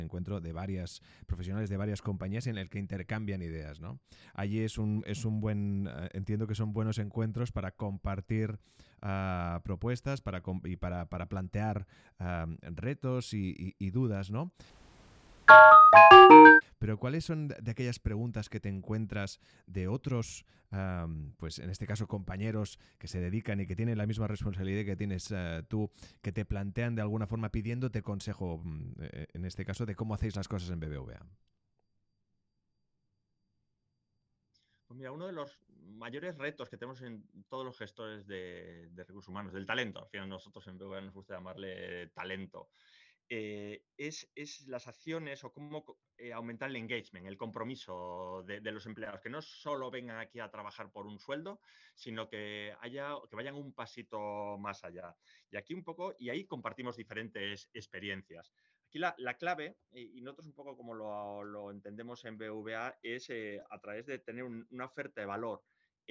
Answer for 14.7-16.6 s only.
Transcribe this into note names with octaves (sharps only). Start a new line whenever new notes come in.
D#5 A5 C#6 F6 G#6
D#6
E5 G#5 C6 G#6 D#7
F#4 G5 D6 G#6 F7
D#4 A#4 A#5 D7
G6